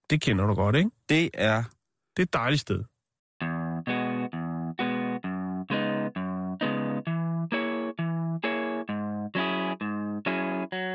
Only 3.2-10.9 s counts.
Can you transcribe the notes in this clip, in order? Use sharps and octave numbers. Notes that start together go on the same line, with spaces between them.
E2
B2 G#3 B3 F#4
E2
B2 G#3 B3 F#4
F#2
C#3 G#3 B3 D#4
F#2
C#3 G#3 B3 D#4
E3
A#3 E4 G#4 C#5
E3
A#3 E4 G#4 C#5
G#2
F#3 C#4 E4 G#4
G#2
F#3 C#4 E4 G#4
F#3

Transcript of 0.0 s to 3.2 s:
det kender du godt, ikke? Det er, Det er et dejligt sted.